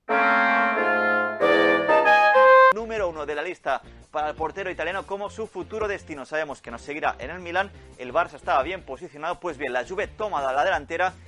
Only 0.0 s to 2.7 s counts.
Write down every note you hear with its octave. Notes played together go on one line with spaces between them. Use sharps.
A3 A#3 C4 C#4
G#2 A3 F4
E2 G#2 G#3 D5
C#2 D#4 A5
D#5 G#5
C5